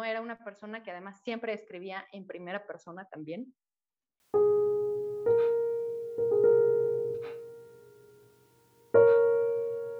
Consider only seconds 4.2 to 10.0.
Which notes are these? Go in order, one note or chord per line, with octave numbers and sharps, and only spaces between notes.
G#4
A#4
A#4
G#4
A#4
A#4 C#5